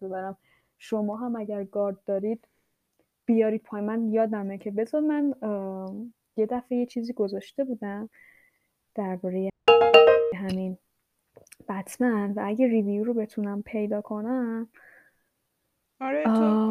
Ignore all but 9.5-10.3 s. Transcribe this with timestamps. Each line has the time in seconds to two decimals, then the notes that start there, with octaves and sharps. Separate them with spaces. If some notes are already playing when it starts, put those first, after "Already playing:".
9.68 A#4 F5 G#5
9.81 F5 G#5
9.93 A#4 D#5 G5
10.07 C5 D#5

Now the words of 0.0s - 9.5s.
ببرم. شما هم اگر گارد دارید بیارید پای من یادمه که بذار من یه دفعه یه چیزی گذاشته بودم درباره